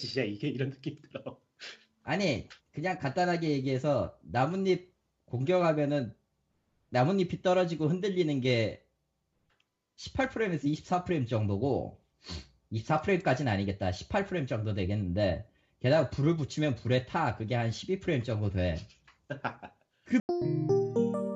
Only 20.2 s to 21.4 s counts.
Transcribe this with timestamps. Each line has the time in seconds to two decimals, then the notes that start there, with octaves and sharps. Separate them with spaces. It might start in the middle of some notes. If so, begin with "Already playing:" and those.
20.29 F4
20.41 C3 D#3 D#4
20.69 A#2 G4
20.96 G3 A#3 A#4
21.14 D5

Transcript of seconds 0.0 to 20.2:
진짜 이게 이런 느낌 들어. 아니 그냥 간단하게 얘기해서 나뭇잎 공격하면은 나뭇잎이 떨어지고 흔들리는 게 18프레임에서 24프레임 정도고 24프레임까지는 아니겠다. 18프레임 정도 되겠는데 게다가 불을 붙이면 불에 타. 그게 한 12프레임 정도 돼그